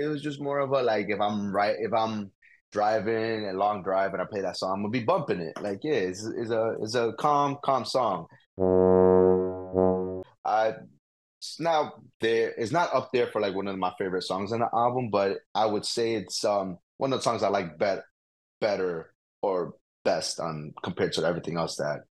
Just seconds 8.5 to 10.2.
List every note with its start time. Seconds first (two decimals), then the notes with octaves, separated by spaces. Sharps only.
8.60 F#2
9.74 F#2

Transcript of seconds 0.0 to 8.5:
It was just more of a like if I'm right if I'm driving a long drive and I play that song, I'm gonna be bumping it. Like yeah, it's, it's a it's a calm calm song.